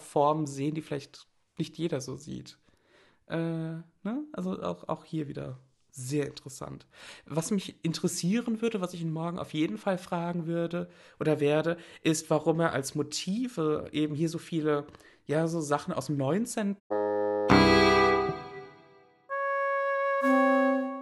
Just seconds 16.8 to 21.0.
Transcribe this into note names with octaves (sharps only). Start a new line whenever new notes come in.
G#2
C2 G2 B3 E4 G4 G#4
C#5
C4 C#5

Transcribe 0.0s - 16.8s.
Formen sehen, die vielleicht nicht jeder so sieht? Äh, ne? Also auch, auch hier wieder sehr interessant. Was mich interessieren würde, was ich ihn morgen auf jeden Fall fragen würde oder werde, ist, warum er als Motive eben hier so viele, ja, so Sachen aus dem 19.